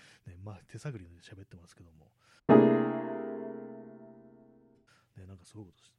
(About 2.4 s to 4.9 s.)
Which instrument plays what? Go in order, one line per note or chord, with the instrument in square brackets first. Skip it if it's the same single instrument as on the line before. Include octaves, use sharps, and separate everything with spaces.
[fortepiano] C3 A3 A#3 D4 E4 G#4